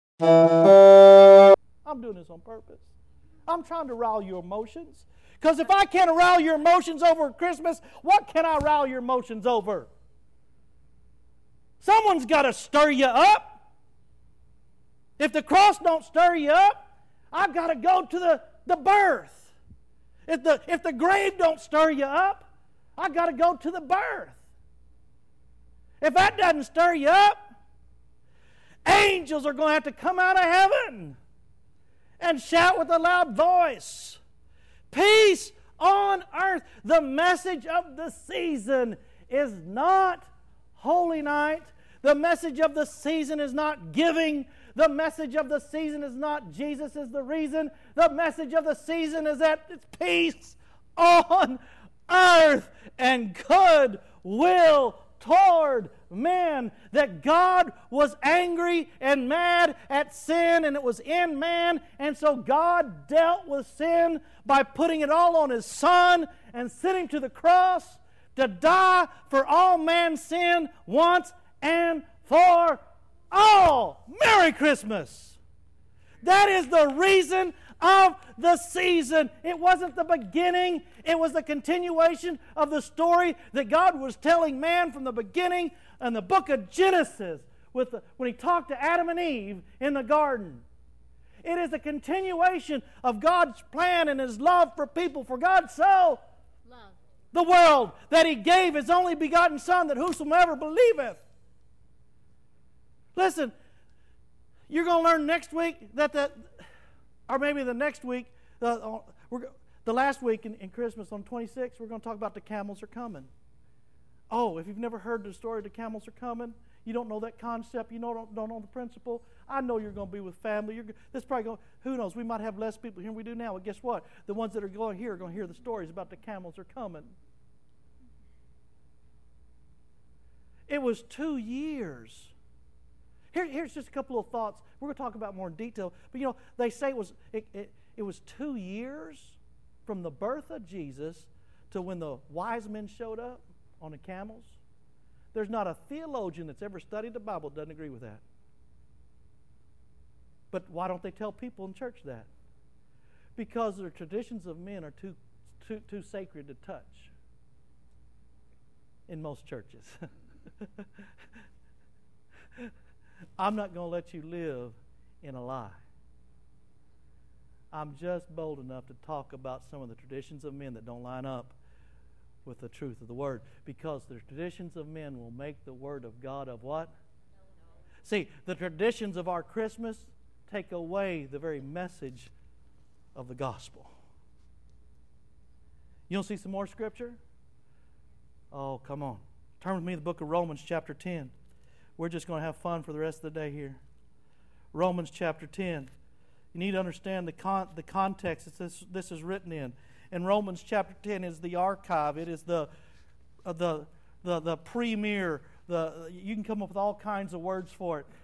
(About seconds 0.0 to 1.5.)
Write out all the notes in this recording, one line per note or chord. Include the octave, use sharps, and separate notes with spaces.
E3
E3
G3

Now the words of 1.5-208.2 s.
I'm doing this on purpose. I'm trying to rile your emotions. Because if I can't rile your emotions over Christmas, what can I rile your emotions over? Someone's got to stir you up. If the cross don't stir you up, I've got to go to the, the birth. If the, if the grave don't stir you up, I've got to go to the birth. If that doesn't stir you up, angels are going to have to come out of heaven and shout with a loud voice Peace on earth. The message of the season is not holy night. The message of the season is not giving. The message of the season is not Jesus is the reason. The message of the season is that it's peace on earth and good will toward man. That God was angry and mad at sin and it was in man. And so God dealt with sin by putting it all on his son and sending him to the cross to die for all man's sin once and for all. Merry Christmas! That is the reason of the season. It wasn't the beginning, it was the continuation of the story that God was telling man from the beginning in the book of Genesis with the, when he talked to Adam and Eve in the garden. It is a continuation of God's plan and his love for people. For God so loved the world that he gave his only begotten Son, that whosoever believeth. Listen, you're going to learn next week that the or maybe the next week, uh, we're, the last week in, in Christmas on 26, we're going to talk about the camels are coming. Oh, if you've never heard the story, the camels are coming, you don't know that concept, you don't, don't know the principle, I know you're going to be with family. You're, this probably going, who knows, we might have less people here than we do now. But guess what? The ones that are going here are going to hear the stories about the camels are coming. It was two years. Here, here's just a couple of thoughts. We're going to talk about more in detail. But you know, they say it was, it, it, it was two years from the birth of Jesus to when the wise men showed up on the camels. There's not a theologian that's ever studied the Bible that doesn't agree with that. But why don't they tell people in church that? Because the traditions of men are too, too, too sacred to touch in most churches. I'm not going to let you live in a lie. I'm just bold enough to talk about some of the traditions of men that don't line up with the truth of the word because the traditions of men will make the word of God of what? No, no. See, the traditions of our Christmas take away the very message of the gospel. You want to see some more scripture? Oh, come on. Turn with me to the book of Romans, chapter 10. We're just going to have fun for the rest of the day here. Romans chapter 10. You need to understand the, con- the context that this, this is written in. And Romans chapter 10 is the archive, it is the, uh, the, the, the premier. The, you can come up with all kinds of words for it.